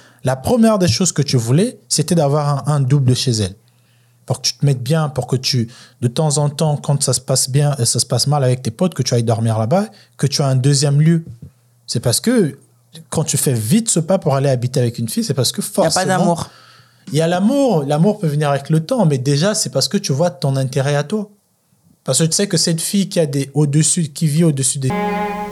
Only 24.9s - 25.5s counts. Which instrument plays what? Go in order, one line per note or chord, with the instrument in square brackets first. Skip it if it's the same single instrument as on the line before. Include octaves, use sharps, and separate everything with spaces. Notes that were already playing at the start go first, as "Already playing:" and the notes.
Already playing: [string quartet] F#3 G#3